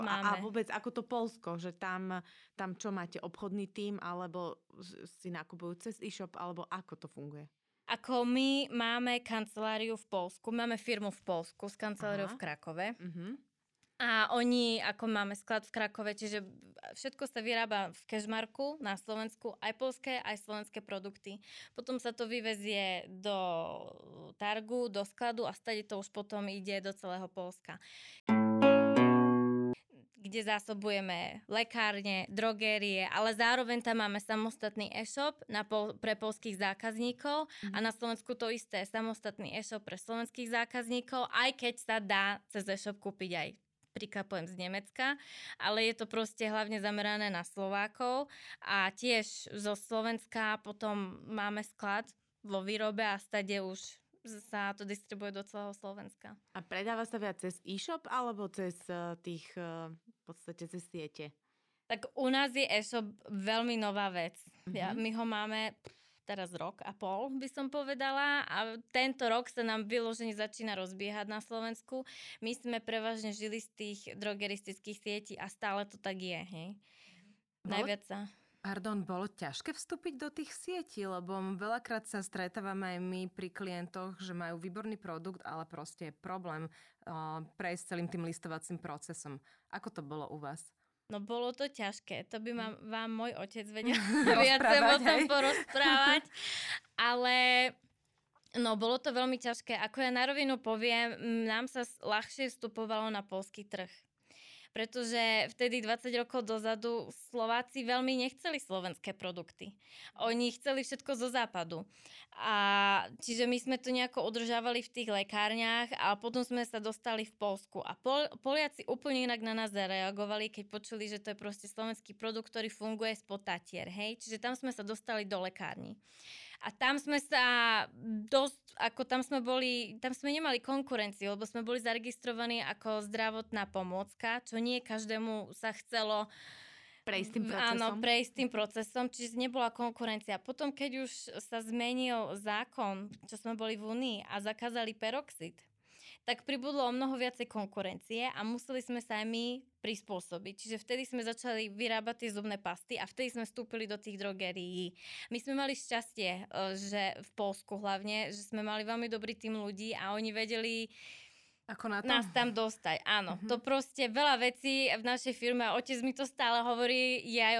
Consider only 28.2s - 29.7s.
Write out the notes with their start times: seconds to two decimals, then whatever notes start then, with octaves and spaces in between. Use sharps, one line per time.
28.29 A2
28.62 C#4
28.96 B2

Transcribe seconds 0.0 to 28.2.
A, a vôbec ako to Polsko, že tam, tam čo máte, obchodný tím, alebo si nakupujú cez e-shop, alebo ako to funguje? Ako my máme kanceláriu v Polsku, máme firmu v Polsku s kanceláriou Aha. v Krakove. Uh-huh A oni, ako máme sklad v Krakove, čiže všetko sa vyrába v Kešmarku na Slovensku, aj polské, aj slovenské produkty. Potom sa to vyvezie do Targu, do skladu a stade to už potom ide do celého Polska